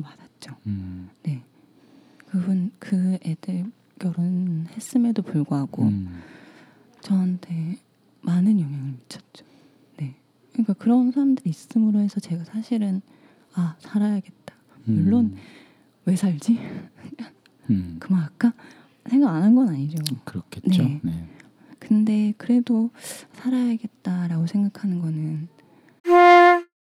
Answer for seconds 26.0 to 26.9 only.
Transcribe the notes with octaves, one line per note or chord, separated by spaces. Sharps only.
F4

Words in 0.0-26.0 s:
받았죠. 음, 네. 그분 그 애들 결혼했음에도 불구하고 음, 저한테 많은 영향을 미쳤죠. 네 그러니까 그런 사람들이 있음으로 해서 제가 사실은 아 살아야겠다. 물론 음, 왜 살지? 음, 그만 할까? 생각 안한건 아니죠. 그렇겠죠. 네. 네. 근데 그래도 살아야겠다라고 생각하는 거는